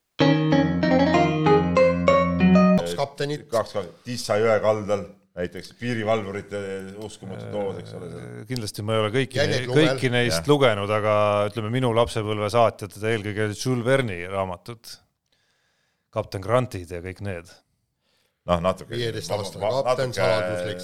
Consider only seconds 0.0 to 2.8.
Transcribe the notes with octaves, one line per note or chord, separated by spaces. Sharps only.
D#3 C#4
F2 C#4
F2 D#4
C4
C#4
D#4
D#3 F4
F2 G#4
F2 C5
F2 C#5
F#3
D#5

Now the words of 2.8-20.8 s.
kaks kaptenit. kaks kaptenit, Tissa jõe kaldal näiteks piirivalvurite uskumatud lood, eks ole. kindlasti ma ei ole kõiki, kõiki neist ja. lugenud, aga ütleme, minu lapsepõlve saatjad, eelkõige Jules Verne'i raamatud kapten Grantid ja kõik need. noh, natuke. viieteistaastane kapten, saladuslik